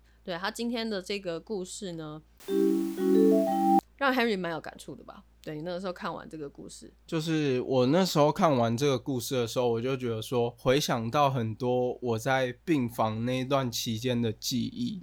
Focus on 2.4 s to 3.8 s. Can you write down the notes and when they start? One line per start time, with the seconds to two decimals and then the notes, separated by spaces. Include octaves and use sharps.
2.48 G3 C#4 E4 G4
2.98 G3 C#4 E4 F#4
3.15 A4
3.31 E5
3.47 G3 C#4 E4 G5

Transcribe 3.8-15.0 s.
让 Henry 蛮有感触的吧？对你那个时候看完这个故事，就是我那时候看完这个故事的时候，我就觉得说，回想到很多我在病房那一段期间的记忆。